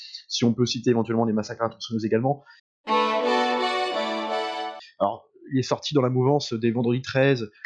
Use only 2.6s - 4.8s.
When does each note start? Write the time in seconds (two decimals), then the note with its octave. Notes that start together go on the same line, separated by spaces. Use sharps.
2.87 A3 D4 B4
3.23 B3 F#4 A4 D5 A5
3.58 F#4 D5 F#5
3.93 A3 E4 D5
4.27 E4 A4 D5 F#5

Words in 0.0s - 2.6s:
si on peut citer éventuellement les massacres à tronçonneuse également.